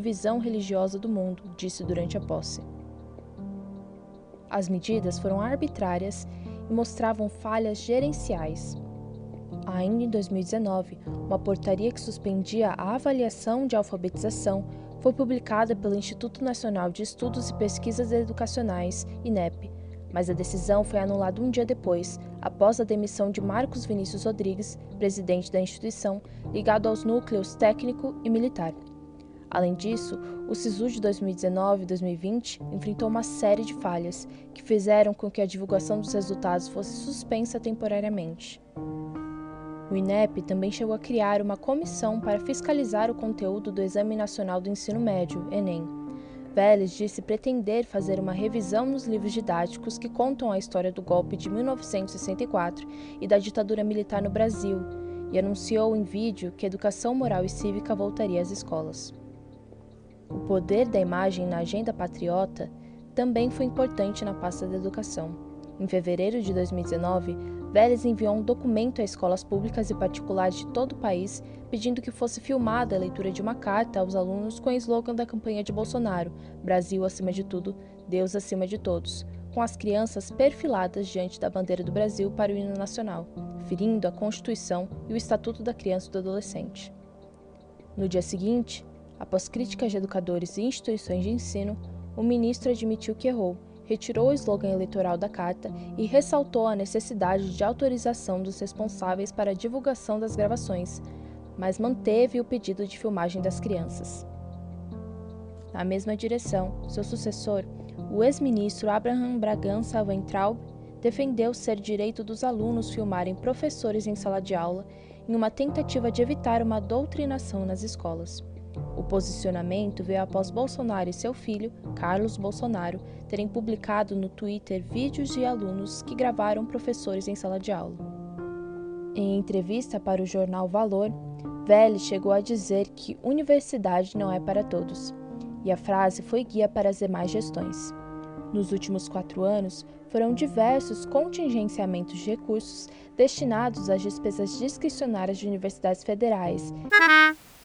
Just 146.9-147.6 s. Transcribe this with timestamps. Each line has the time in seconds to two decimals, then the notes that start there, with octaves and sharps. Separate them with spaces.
146.93 G#4
147.00 E4
147.08 D#4